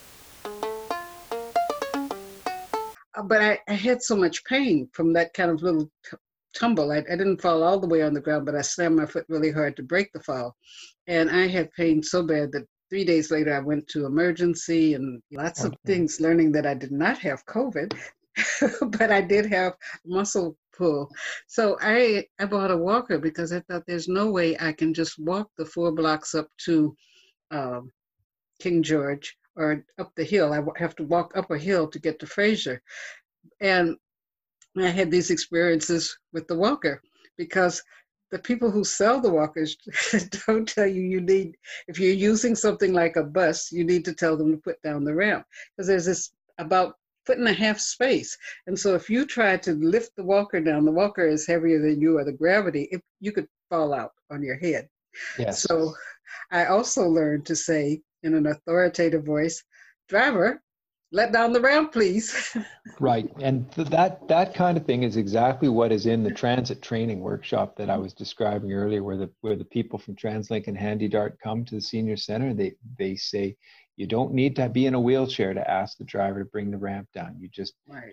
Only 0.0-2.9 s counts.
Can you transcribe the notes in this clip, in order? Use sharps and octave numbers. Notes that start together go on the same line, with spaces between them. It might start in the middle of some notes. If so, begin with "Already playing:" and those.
G#3
A3
F4
A#3
F5
D5
C#5
C#4
G3
F#4
A4